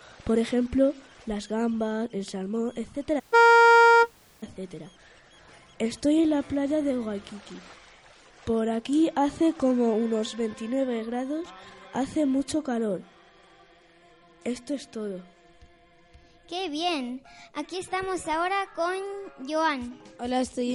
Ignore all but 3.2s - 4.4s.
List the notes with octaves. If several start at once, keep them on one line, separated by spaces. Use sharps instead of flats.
A#4